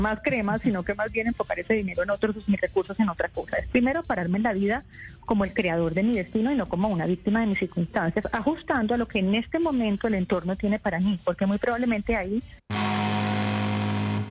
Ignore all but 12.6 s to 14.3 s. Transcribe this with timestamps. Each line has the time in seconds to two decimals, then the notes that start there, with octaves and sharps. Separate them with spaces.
12.71 G#2 F#4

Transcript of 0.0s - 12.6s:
más cremas, sino que más bien enfocar ese dinero en otros, mis recursos en otra cosa. Es primero pararme en la vida como el creador de mi destino y no como una víctima de mis circunstancias, ajustando a lo que en este momento el entorno tiene para mí, porque muy probablemente ahí